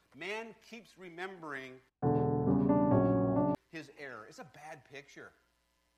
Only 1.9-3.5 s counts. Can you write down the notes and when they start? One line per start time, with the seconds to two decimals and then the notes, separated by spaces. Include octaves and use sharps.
2.02 E1 E2 D3
2.47 E2 C#3 G3
2.69 D4
2.91 A#1 A#2 F#3 C#4
3.36 C#3 F#3 D4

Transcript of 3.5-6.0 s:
his error. It's a bad picture.